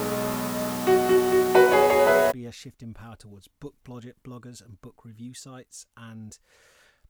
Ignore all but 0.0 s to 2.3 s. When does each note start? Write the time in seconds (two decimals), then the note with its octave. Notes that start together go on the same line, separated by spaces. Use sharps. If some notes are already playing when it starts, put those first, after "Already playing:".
Already playing: B1 B2 G#3 B3
0.87 F#4
1.09 F#4
1.32 F#4
1.55 F#4 B4
1.72 G#4 C#5
1.90 G#4 C#5
2.07 B4 E5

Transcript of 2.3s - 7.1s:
to be a shift in power towards book bloggers and book review sites. And